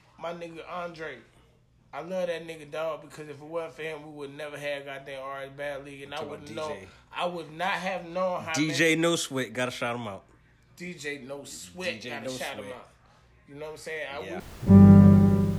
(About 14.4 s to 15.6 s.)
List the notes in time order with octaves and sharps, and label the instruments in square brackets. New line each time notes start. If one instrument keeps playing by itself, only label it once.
[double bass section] G1 E3 F#3 G3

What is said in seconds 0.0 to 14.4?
my nigga Andre. I love that nigga dog because if it wasn't for him, we would never have goddamn RS Bad League, and I wouldn't know. I would not have known how DJ No Sweat, gotta shout him out. DJ No Sweat DJ gotta No shout him out. You know what I'm saying? I, Yeah.